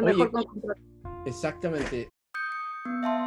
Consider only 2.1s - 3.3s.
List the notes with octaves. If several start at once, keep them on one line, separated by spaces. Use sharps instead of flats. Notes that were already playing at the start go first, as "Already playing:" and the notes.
D#6 G6 C#7
C#7
B3
E5 F5 A5 C6